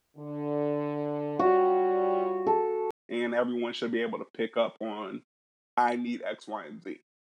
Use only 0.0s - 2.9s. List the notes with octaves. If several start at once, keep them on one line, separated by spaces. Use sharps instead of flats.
D3
G3 F4 F#4 C#5
A4